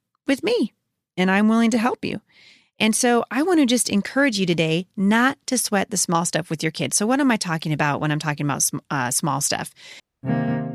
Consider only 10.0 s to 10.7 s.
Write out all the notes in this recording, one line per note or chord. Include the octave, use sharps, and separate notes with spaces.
C3 D#3 A#3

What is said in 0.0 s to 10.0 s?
with me, and I'm willing to help you. And so I want to just encourage you today not to sweat the small stuff with your kids. So, what am I talking about when I'm talking about uh, small stuff?